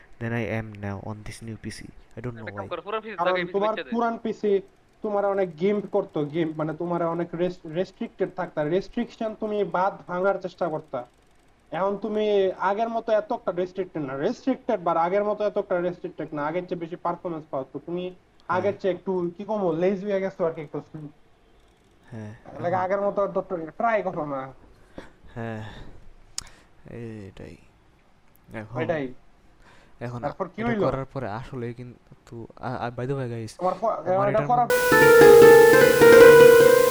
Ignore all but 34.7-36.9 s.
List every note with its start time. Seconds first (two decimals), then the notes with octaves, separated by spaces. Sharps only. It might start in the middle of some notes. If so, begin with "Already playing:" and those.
Already playing: B4
34.92 A4
35.02 A#4
35.21 G#4
35.42 A4
35.73 C5
35.81 B4
36.01 A#4
36.12 C5
36.20 B4
36.40 B4
36.60 C5